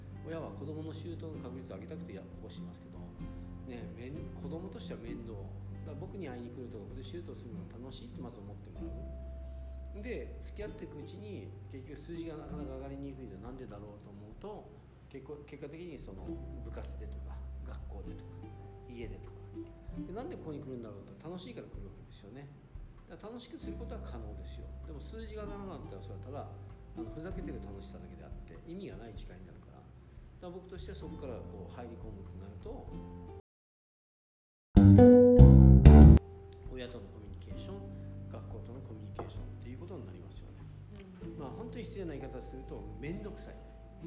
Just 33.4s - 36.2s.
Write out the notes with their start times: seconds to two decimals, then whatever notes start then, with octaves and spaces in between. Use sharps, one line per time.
34.77 G2
34.98 B3
35.39 C2
35.85 D2
36.01 A1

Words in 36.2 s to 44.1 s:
親とのコミュニケーション学校とのコミュニケーションっていうことになりますよね、まあ本当に失礼な言い方すると面倒くさい。